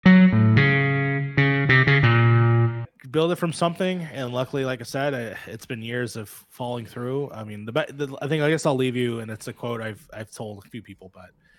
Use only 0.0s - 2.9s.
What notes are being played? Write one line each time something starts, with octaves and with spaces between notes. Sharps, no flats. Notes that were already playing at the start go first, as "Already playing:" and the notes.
F#3
A2
C#3
C#3
C3
C#3
A#2